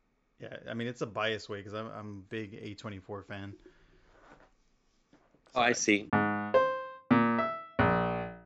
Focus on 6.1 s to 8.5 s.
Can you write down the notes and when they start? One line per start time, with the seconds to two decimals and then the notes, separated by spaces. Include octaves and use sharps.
6.13 G#2
6.54 C5
7.11 A#2
7.38 E5
7.79 A#1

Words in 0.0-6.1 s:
yeah, I mean it's a biased way because I'm I'm a big A24 fan. Oh, I see.